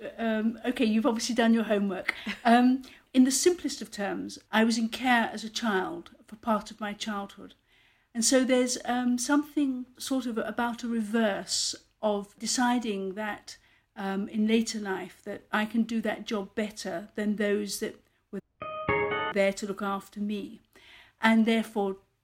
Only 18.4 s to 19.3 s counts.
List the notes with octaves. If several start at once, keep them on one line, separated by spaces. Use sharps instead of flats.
D#5
D#4 G#4 C#5
A4 D#5 F#5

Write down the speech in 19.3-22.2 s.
there to look after me, and therefore,